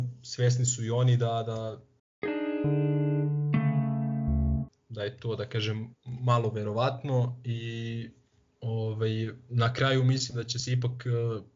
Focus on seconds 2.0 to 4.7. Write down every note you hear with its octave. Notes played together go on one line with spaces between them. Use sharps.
D4 D#4 G#4
D3
C#3 A3
D2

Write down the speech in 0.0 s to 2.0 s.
svesni su i oni da, da,